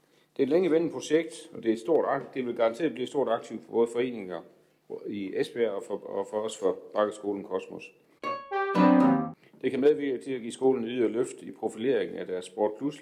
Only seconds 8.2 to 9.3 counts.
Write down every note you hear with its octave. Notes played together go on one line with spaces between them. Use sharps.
C#5
G4
F#3 B3 C4 D4 B4
D#2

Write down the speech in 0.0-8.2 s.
Det er et længe ventet projekt, og det, er et stort, det vil garanteret blive et stort aktiv for både foreninger i Esbjerg og for, og for os for Bakkeskolen Kosmos.